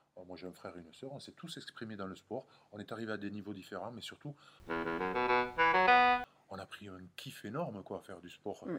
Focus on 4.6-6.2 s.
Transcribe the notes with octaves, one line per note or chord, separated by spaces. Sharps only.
E2
E2
F#2
B2
B2
E3
F#3
B3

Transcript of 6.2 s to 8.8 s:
on a pris un kiff énorme quoi, à faire du sport. Mm.